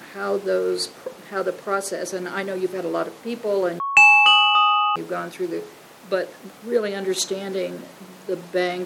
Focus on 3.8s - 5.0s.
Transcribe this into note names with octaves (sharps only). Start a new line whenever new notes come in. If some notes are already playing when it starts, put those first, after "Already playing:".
Already playing: C#6
G#5 E7
D#6 F#7
D#6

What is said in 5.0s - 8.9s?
you've gone through the, but really understanding the bang